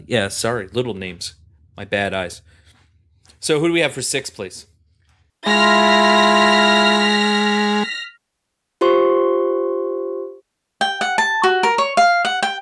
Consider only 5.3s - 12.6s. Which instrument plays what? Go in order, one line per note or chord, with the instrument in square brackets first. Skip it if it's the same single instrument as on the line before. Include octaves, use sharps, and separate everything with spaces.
[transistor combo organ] G#3 [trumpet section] E4 F4 [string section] F6 A#6 B6
[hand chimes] F4 G4 C5 C6 C#6
[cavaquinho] G5
F#5
A5
F#4
A#4
C#5
F5
F#5
G5